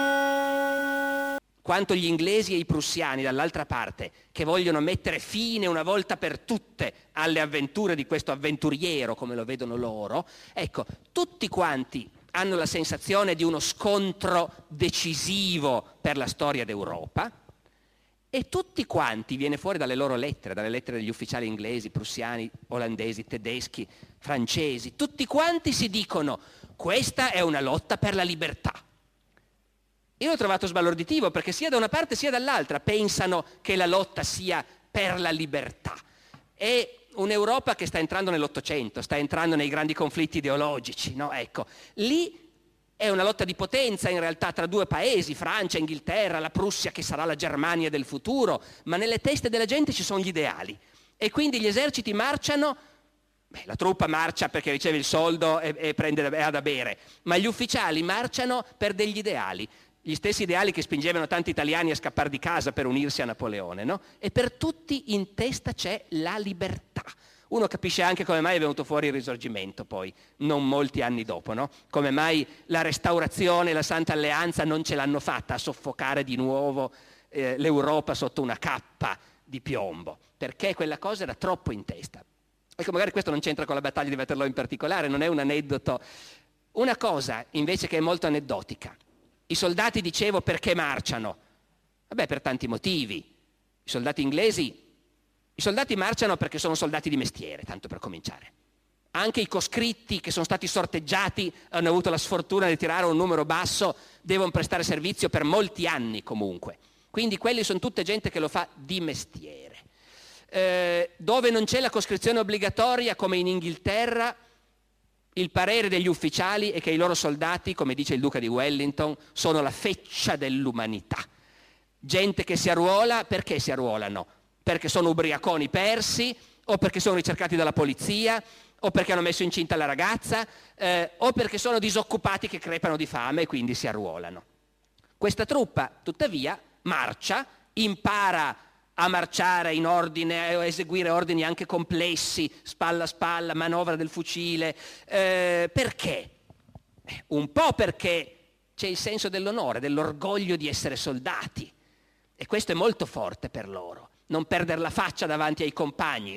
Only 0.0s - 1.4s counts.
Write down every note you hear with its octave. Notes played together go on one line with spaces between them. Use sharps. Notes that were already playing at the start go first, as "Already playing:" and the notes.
Already playing: C#4 F#6
C#4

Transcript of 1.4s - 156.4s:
quanto gli inglesi e i prussiani dall'altra parte, che vogliono mettere fine una volta per tutte alle avventure di questo avventuriero, come lo vedono loro, ecco, tutti quanti hanno la sensazione di uno scontro decisivo per la storia d'Europa, e tutti quanti, viene fuori dalle loro lettere, dalle lettere degli ufficiali inglesi, prussiani, olandesi, tedeschi, francesi, tutti quanti si dicono questa è una lotta per la libertà. Io l'ho trovato sbalorditivo perché sia da una parte sia dall'altra pensano che la lotta sia per la libertà. È un'Europa che sta entrando nell'Ottocento, sta entrando nei grandi conflitti ideologici, no? Ecco, lì è una lotta di potenza in realtà tra due paesi, Francia, Inghilterra, la Prussia che sarà la Germania del futuro, ma nelle teste della gente ci sono gli ideali. E quindi gli eserciti marciano, beh, la truppa marcia perché riceve il soldo e, e prende e ha da bere, ma gli ufficiali marciano per degli ideali, gli stessi ideali che spingevano tanti italiani a scappare di casa per unirsi a Napoleone, no? E per tutti in testa c'è la libertà uno capisce anche come mai è venuto fuori il risorgimento poi, non molti anni dopo, no? Come mai la restaurazione la Santa Alleanza non ce l'hanno fatta a soffocare di nuovo eh, l'Europa sotto una cappa di piombo, perché quella cosa era troppo in testa. Ecco, magari questo non c'entra con la battaglia di Waterloo in particolare, non è un aneddoto. Una cosa invece che è molto aneddotica. I soldati, dicevo, perché marciano? Vabbè, per tanti motivi. I soldati inglesi i soldati marciano perché sono soldati di mestiere, tanto per cominciare. Anche i coscritti che sono stati sorteggiati hanno avuto la sfortuna di tirare un numero basso, devono prestare servizio per molti anni comunque. Quindi quelli sono tutte gente che lo fa di mestiere. Eh, dove non c'è la coscrizione obbligatoria, come in Inghilterra, il parere degli ufficiali è che i loro soldati, come dice il duca di Wellington, sono la feccia dell'umanità. Gente che si arruola, perché si arruolano? Perché sono ubriaconi persi o perché sono ricercati dalla polizia o perché hanno messo incinta la ragazza eh, o perché sono disoccupati che crepano di fame e quindi si arruolano. Questa truppa, tuttavia, marcia, impara a marciare in ordine, a eseguire ordini anche complessi, spalla a spalla, manovra del fucile. Eh, perché? Eh, un po' perché c'è il senso dell'onore, dell'orgoglio di essere soldati. E questo è molto forte per loro non perdere la faccia davanti ai compagni.